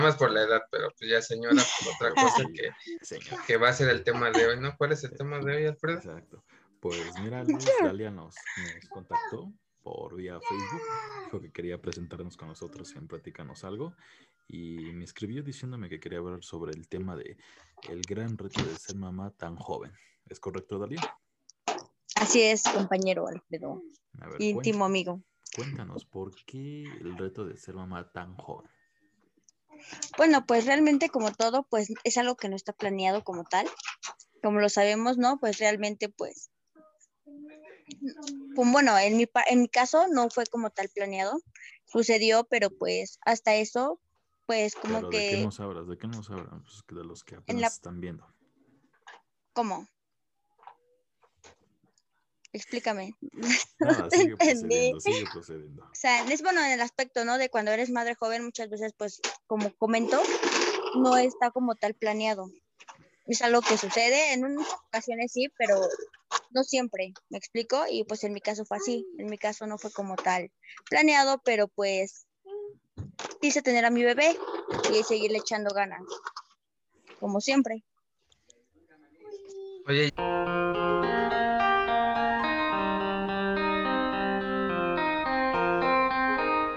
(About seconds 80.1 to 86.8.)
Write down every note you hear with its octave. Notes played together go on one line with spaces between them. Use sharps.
F3 A#4
F3
F3 G#4
G#4
A#3 G4
G#4
A#3 F5
G4 G5
A#3 F5
G5
A#3 G#5
A#5
C6
D#4
A#5
C6
G3 A#5
C6
A#5
G3 A#5
G3
D#4 A#5
C4
G3
C4
F3
D#4
C4
F3 A#4
C4 C5
C4
G#4
D#4 A#4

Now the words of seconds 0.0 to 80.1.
más por la edad, pero pues ya señora por otra cosa que, que va a ser el tema de hoy, ¿no? ¿Cuál es el tema de hoy, Alfredo? Exacto. Pues mira, Luis Dalia nos, nos contactó por vía Facebook, dijo que quería presentarnos con nosotros en Platícanos Algo y me escribió diciéndome que quería hablar sobre el tema de el gran reto de ser mamá tan joven. ¿Es correcto, Dalia? Así es, compañero Alfredo. Íntimo amigo. Cuéntanos, ¿por qué el reto de ser mamá tan joven? Bueno, pues realmente como todo, pues es algo que no está planeado como tal. Como lo sabemos, ¿no? Pues realmente, pues, pues bueno, en mi, en mi caso no fue como tal planeado. Sucedió, pero pues hasta eso, pues como que... ¿De qué nos hablas? ¿De qué nos hablas? Pues de los que apenas están viendo. ¿Cómo? Explícame. No, sigue procediendo, sigue procediendo. O sea, es bueno en el aspecto, ¿no? De cuando eres madre joven, muchas veces, pues, como comento, no está como tal planeado. Es algo que sucede, en muchas ocasiones sí, pero no siempre, ¿me explico? Y pues en mi caso fue así, en mi caso no fue como tal planeado, pero pues quise tener a mi bebé y seguirle echando ganas, como siempre. Oye,